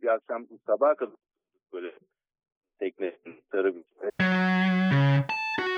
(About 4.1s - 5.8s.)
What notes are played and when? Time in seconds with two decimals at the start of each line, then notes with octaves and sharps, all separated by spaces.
4.20 F#3
4.91 C#3
5.30 A5
5.59 F#4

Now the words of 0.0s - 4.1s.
Bir akşam sabah kadar böyle teknesini sarı bir